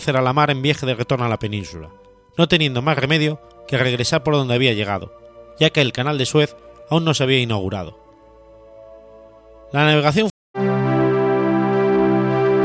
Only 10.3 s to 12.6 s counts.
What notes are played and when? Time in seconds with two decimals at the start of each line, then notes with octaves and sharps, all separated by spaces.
10.54 C3 G3 G4
10.83 E4
11.71 G4
12.30 G4